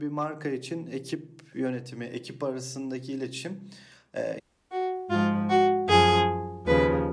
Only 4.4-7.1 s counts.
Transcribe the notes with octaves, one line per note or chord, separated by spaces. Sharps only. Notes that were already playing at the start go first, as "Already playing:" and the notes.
F#4
G#2 F3 F4
F#4
F#2 F3 G#4
D#2 C#3 F3 B4